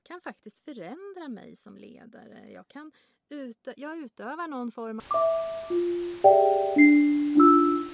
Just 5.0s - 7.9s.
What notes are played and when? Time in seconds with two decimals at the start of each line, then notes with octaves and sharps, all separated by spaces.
5.11 E5 D6
5.70 F4
6.24 G4 G#4 D5 E5 G5
6.76 D4 D#4 C7
7.35 D4 D#4 F4 E6